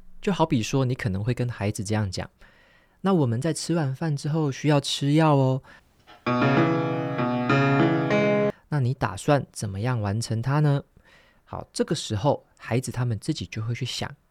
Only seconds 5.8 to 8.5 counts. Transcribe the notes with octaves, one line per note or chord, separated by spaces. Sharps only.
B2
C#3
E3
B2
C#3
E3
G#3